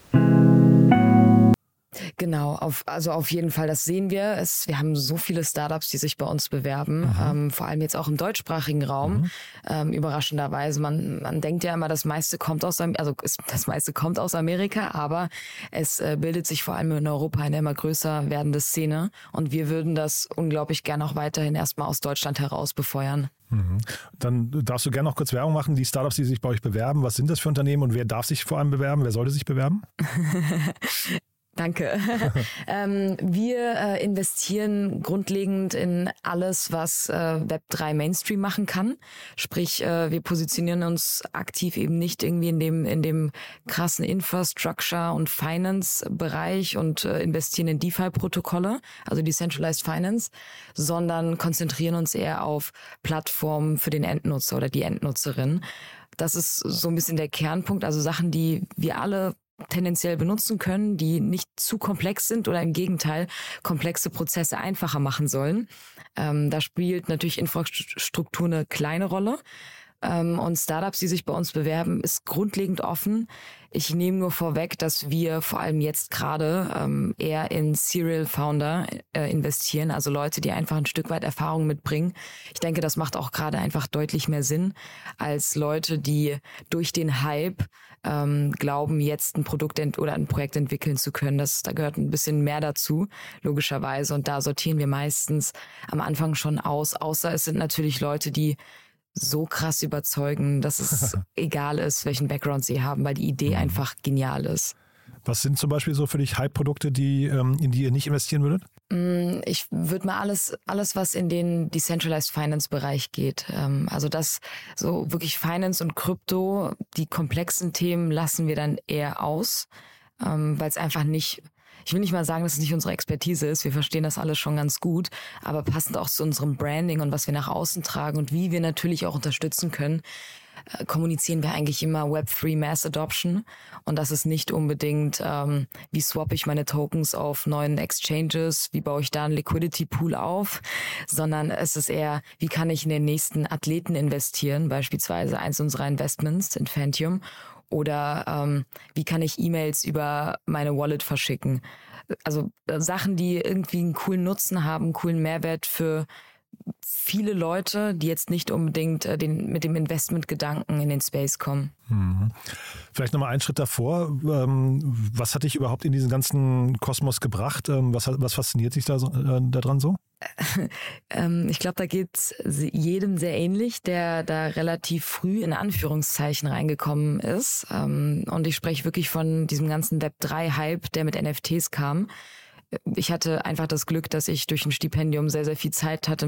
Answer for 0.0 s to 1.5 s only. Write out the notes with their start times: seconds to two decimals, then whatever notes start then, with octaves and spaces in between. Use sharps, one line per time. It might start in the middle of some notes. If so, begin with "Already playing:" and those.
0.14 C3 E3 G#3
0.91 A2 F#3 B3 F#5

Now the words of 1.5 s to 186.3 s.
Genau, auf, also auf jeden Fall, das sehen wir. Es, wir haben so viele Startups, die sich bei uns bewerben, ähm, vor allem jetzt auch im deutschsprachigen Raum. Mhm. Ähm, überraschenderweise, man, man denkt ja immer, das meiste kommt aus, also das meiste kommt aus Amerika, aber es äh, bildet sich vor allem in Europa eine immer größer werdende Szene und wir würden das unglaublich gern auch weiterhin erstmal aus Deutschland heraus befeuern. Mhm. Dann darfst du gerne noch kurz Werbung machen, die Startups, die sich bei euch bewerben. Was sind das für Unternehmen und wer darf sich vor allem bewerben? Wer sollte sich bewerben? Danke. ähm, wir äh, investieren grundlegend in alles, was äh, Web3 Mainstream machen kann. Sprich, äh, wir positionieren uns aktiv eben nicht irgendwie in dem, in dem krassen Infrastructure und Finance Bereich und äh, investieren in DeFi-Protokolle, also Decentralized Finance, sondern konzentrieren uns eher auf Plattformen für den Endnutzer oder die Endnutzerin. Das ist so ein bisschen der Kernpunkt, also Sachen, die wir alle tendenziell benutzen können, die nicht zu komplex sind oder im Gegenteil komplexe Prozesse einfacher machen sollen. Ähm, da spielt natürlich Infrastruktur eine kleine Rolle. Ähm, und Startups, die sich bei uns bewerben, ist grundlegend offen. Ich nehme nur vorweg, dass wir vor allem jetzt gerade ähm, eher in Serial Founder äh, investieren, also Leute, die einfach ein Stück weit Erfahrung mitbringen. Ich denke, das macht auch gerade einfach deutlich mehr Sinn als Leute, die durch den Hype ähm, glauben, jetzt ein Produkt oder ein Projekt entwickeln zu können. Das, da gehört ein bisschen mehr dazu, logischerweise. Und da sortieren wir meistens am Anfang schon aus, außer es sind natürlich Leute, die so krass überzeugen, dass es egal ist, welchen Background sie haben, weil die Idee mhm. einfach genial ist. Was sind zum Beispiel so für dich Hype-Produkte, die, ähm, in die ihr nicht investieren würdet? Mm, ich würde mal alles, alles, was in den Decentralized Finance Bereich geht. Ähm, also das so wirklich Finance und Krypto, die komplexen Themen lassen wir dann eher aus, ähm, weil es einfach nicht ich will nicht mal sagen, dass es nicht unsere Expertise ist. Wir verstehen das alles schon ganz gut, aber passend auch zu unserem Branding und was wir nach außen tragen und wie wir natürlich auch unterstützen können, äh, kommunizieren wir eigentlich immer Web3 Mass Adoption. Und das ist nicht unbedingt, ähm, wie swap ich meine Tokens auf neuen Exchanges, wie baue ich da einen Liquidity Pool auf, sondern es ist eher, wie kann ich in den nächsten Athleten investieren, beispielsweise eins unserer Investments in Fantium oder ähm, wie kann ich E-Mails über meine Wallet verschicken. Also äh, Sachen, die irgendwie einen coolen Nutzen haben, einen coolen Mehrwert für viele Leute, die jetzt nicht unbedingt äh, den, mit dem Investmentgedanken in den Space kommen. Mhm. Vielleicht nochmal einen Schritt davor. Ähm, was hat dich überhaupt in diesen ganzen Kosmos gebracht? Ähm, was, was fasziniert dich da so, äh, daran so? Ähm, ich glaube, da geht's jedem sehr ähnlich, der da relativ früh in Anführungszeichen reingekommen ist. Und ich spreche wirklich von diesem ganzen Web3-Hype, der mit NFTs kam ich hatte einfach das Glück, dass ich durch ein Stipendium sehr, sehr viel Zeit hatte,